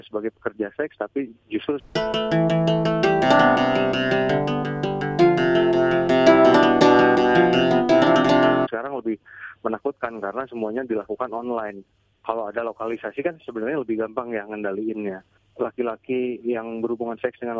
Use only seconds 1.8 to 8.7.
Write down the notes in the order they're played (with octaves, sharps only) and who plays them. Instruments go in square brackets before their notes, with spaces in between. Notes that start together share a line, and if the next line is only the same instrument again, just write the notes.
[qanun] A3 B4
A3
E3
E3
A3
A3
G3 G4
C3
D4
B3
C3
G3
C3
G3
D3
B3
D3
G3
D3
F3 F4
C3
A3
C3
F3
C3
G3 E4
B2
D4
B3
B2 D4
G3
B2
F3
C3
B3
C3 E4
F3 D4
C4
C3 D4
A3